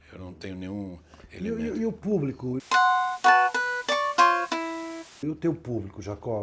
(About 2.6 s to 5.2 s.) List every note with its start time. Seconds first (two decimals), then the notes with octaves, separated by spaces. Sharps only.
2.71 F#5 C6
3.24 F#4 B4 A5
3.54 B4
3.88 D5 C#6
4.18 F4 C5 C#5
4.52 E4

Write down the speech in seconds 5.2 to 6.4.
e o teu público, Jacó?